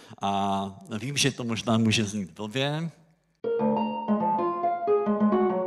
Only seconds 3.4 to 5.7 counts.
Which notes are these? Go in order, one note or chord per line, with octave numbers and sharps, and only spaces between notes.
A#4
D2
A#5
G#3
F3
F4
F5
G#4
G#3
G#3
F#4
F#3